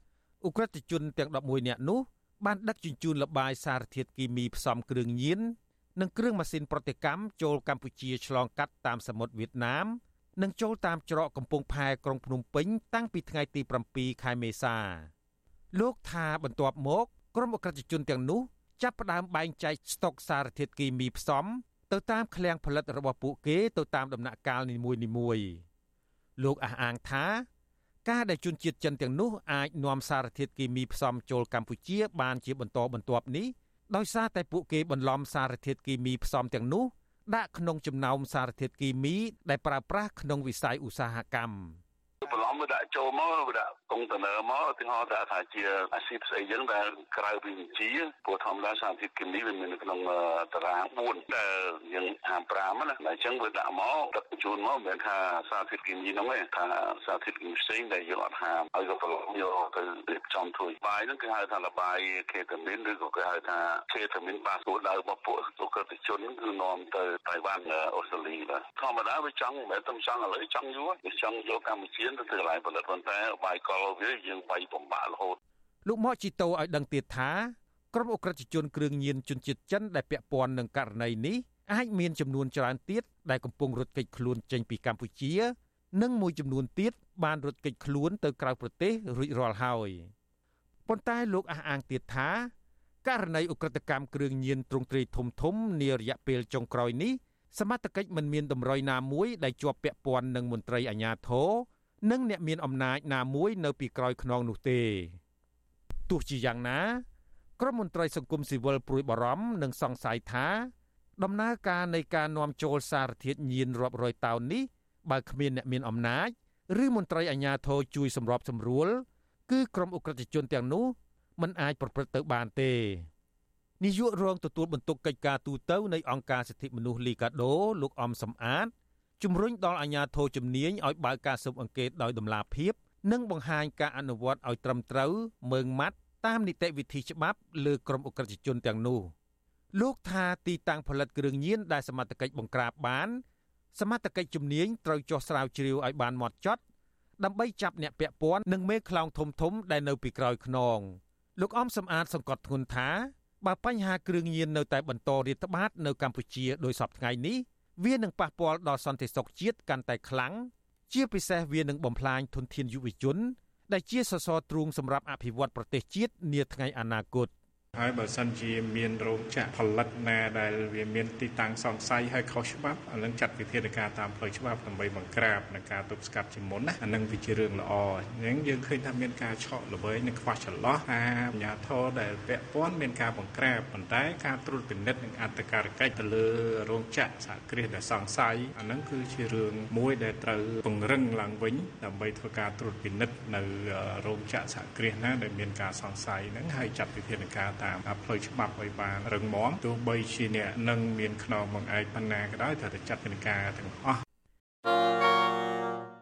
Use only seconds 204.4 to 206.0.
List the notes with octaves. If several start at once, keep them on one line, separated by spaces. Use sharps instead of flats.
A#2 F#3 A#3 C#4 F4
A#4 C#5